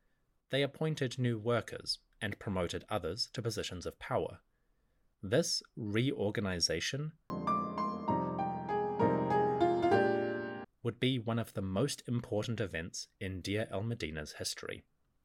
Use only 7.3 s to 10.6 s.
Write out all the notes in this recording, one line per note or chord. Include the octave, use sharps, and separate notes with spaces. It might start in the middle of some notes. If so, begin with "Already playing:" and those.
Already playing: F2 D3 G3 C4 C6
D6
C6
F2 C3 G3 C4 D#4 A#5
G5
G#4
F2 C3 G3 C4 D#4 A#4
G#4
F4
F4
A#2 G#3 D4 G4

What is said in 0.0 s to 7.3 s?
They appointed new workers and promoted others to positions of power. This reorganization